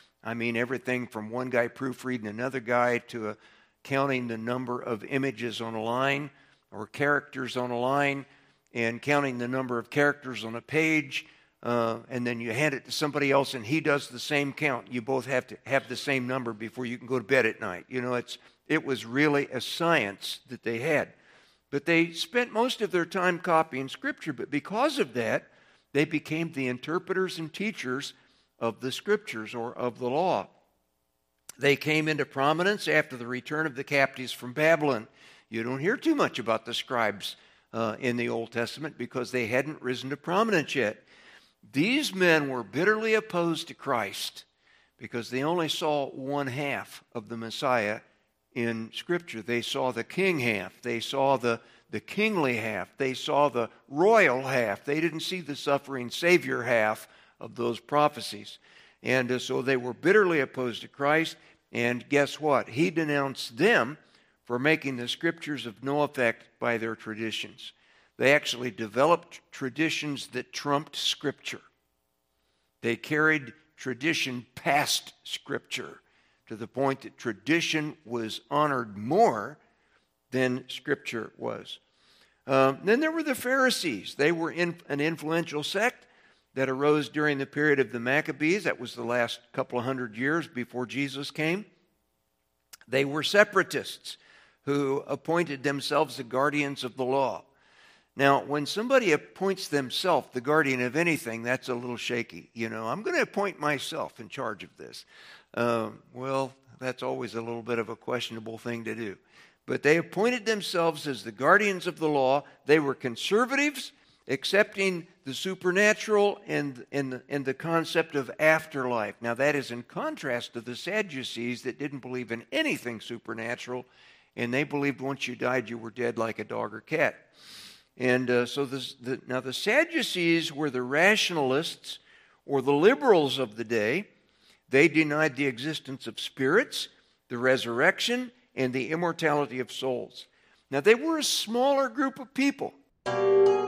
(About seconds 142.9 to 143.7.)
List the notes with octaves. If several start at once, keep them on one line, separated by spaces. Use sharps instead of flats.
B2 G3 A#3 G4
G#4